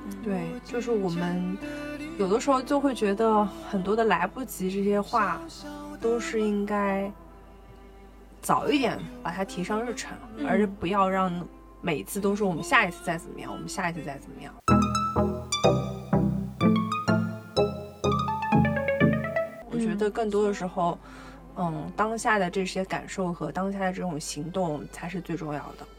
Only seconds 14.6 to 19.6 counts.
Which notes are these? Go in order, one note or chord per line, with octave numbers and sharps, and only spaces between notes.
E2 B2 G#3 E6
D#6
E6
E2 B2 G#3
D6
C#2 C3 E3 G3 D#6
C#2 C3 E3 G3
A2 F3 A3 D6
C#6
D#6
A2 F3 A3 F6
F2 C#3 F3 G#3 E6
F2 C#3 F3 G#3 D#6
D6
D#6
A5
A5
F2 C#3 E3 A3 G#5
D5
C#5
C#5
F2 C#3 E3 A3 D5
D#5
E5
E5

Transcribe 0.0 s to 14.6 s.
对，就是我们有的时候就会觉得很多的来不及，这些话都是应该早一点把它提上日程，而不要让每一次都是我们下一次再怎么样，我们下一次再怎么样。